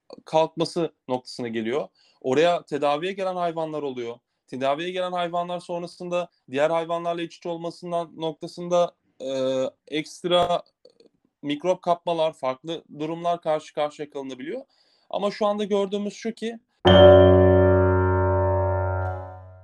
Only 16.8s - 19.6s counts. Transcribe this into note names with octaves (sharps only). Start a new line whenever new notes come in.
F#2 F#3 D5 G7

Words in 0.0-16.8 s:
kalkması noktasına geliyor. Oraya tedaviye gelen hayvanlar oluyor. Tedaviye gelen hayvanlar sonrasında diğer hayvanlarla iç içe olmasından noktasında e, ekstra mikrop kapmalar, farklı durumlar karşı karşıya kalınabiliyor. Ama şu anda gördüğümüz şu ki